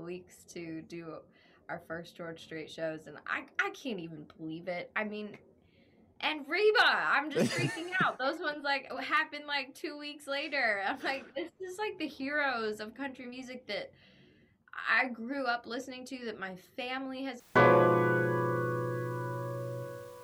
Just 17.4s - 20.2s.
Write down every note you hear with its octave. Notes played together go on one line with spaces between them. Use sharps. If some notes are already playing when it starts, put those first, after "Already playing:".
G#2 B2 F3 B4 C#5 D6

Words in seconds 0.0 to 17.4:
of weeks to do our first george strait shows and i, I can't even believe it i mean and Reba, I'm just freaking out. Those ones like happened like two weeks later. I'm like, this is like the heroes of country music that I grew up listening to, that my family has